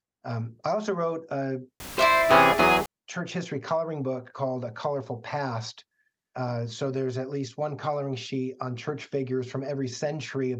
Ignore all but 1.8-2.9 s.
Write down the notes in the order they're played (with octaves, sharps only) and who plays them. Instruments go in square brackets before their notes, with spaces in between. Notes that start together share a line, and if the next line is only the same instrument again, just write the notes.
[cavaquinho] E4 D5 E5 [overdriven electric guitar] C5
[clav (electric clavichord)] C3 E3 C#4 [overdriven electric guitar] G#4
[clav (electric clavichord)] E2 F#3 [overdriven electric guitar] G#4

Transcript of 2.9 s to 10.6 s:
church history coloring book called A Colorful Past. Uh, so there's at least one coloring sheet on church figures from every century of